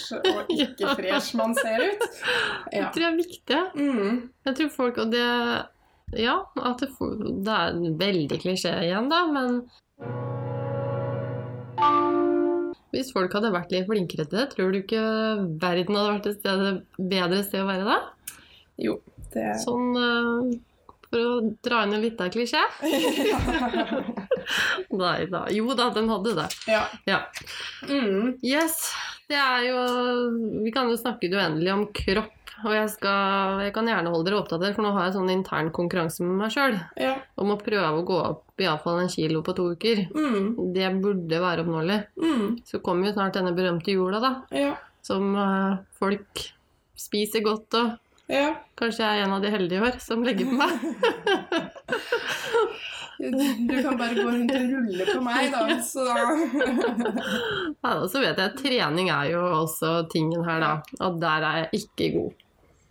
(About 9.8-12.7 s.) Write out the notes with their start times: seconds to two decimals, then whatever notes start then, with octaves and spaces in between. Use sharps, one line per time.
10.00 G#1 B2 C#4
11.78 D4 F4 A5 D6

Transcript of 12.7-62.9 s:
hvis folk hadde vært litt flinkere til det, tror du ikke verden hadde vært et sted, bedre sted å være da? Jo, det Sånn eh, for å dra inn en liten klisjé. Nei da. Jo da, den hadde det. Ja. Ja. Mm. Yes. Det er jo Vi kan jo snakke uendelig om kropp. Og jeg, skal, jeg kan gjerne holde dere oppdatert, for nå har jeg sånn intern konkurranse med meg sjøl Ja. om å prøve å gå opp iallfall en kilo på to uker. Mm. Det burde være oppnåelig. Mm. Så kommer jo snart denne berømte jula, da. Ja. Som uh, folk spiser godt, og ja. kanskje jeg er en av de heldige i år som legger på meg. Du kan bare gå rundt og rulle på meg, da. Så Ja, og så vet jeg at trening er jo også tingen her, da. Og der er jeg ikke god.